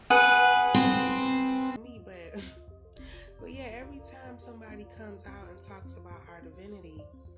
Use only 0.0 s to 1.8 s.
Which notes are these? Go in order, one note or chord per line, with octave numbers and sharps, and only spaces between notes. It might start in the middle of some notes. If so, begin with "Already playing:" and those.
G#4 B4 F#5
C4